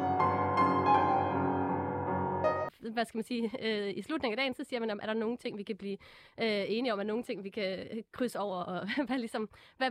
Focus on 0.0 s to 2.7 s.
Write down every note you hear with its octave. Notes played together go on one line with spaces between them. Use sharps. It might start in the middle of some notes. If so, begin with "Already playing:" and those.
Already playing: G1 F#2 C#3 F#5
G1 C6
F#2 C#3 C6
G#5
G1 G5
F#2 C#3
G1
F#2 C#3
D#5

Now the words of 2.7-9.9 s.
hvad skal man sige, øh, i slutningen af dagen, så siger man, om, er der nogle ting, vi kan blive øh, enige om, er nogle ting, vi kan øh, krydse over, og hvad, ligesom, hvad,